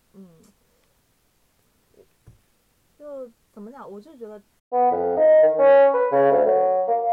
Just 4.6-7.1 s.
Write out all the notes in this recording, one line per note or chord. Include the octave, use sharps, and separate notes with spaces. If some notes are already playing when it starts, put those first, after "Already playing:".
B3
F2
D#4
D#3
C#4
B4
C#3
D2
F#3
A#3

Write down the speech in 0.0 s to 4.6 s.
嗯，就怎么讲，我就觉得